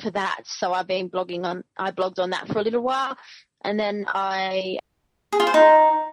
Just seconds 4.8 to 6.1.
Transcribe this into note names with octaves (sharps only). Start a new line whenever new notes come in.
G#4
F4
C5
D#4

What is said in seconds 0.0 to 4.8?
for that. So I've been blogging on, I blogged on that for a little while. And then I,